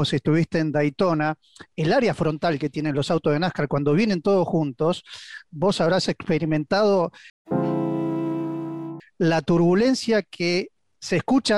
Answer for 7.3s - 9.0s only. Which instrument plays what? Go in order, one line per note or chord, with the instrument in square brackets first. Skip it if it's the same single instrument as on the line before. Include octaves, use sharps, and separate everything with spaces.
[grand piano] D3 F3 G#3 C4 F4 [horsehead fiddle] E4